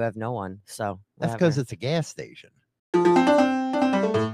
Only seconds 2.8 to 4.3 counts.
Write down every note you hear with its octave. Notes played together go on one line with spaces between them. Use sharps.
F3
F3
C4
D4
C4
D4
C4
G3
A3
A2